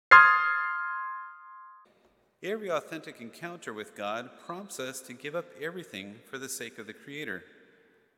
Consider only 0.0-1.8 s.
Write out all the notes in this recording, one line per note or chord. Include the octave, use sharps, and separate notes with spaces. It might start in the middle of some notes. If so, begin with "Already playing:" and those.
C6 D#6 F6 G#6 A6 C7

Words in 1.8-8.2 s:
Every authentic encounter with God prompts us to give up everything for the sake of the Creator.